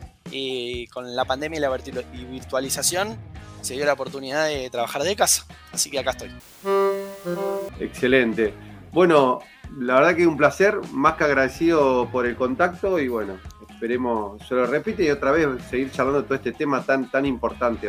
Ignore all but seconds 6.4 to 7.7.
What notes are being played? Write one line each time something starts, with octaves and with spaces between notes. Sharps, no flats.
G3
F3
G3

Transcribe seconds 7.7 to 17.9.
Excelente. Bueno, la verdad que un placer, más que agradecido por el contacto y bueno, esperemos, se lo repite y otra vez seguir charlando todo este tema tan, tan importante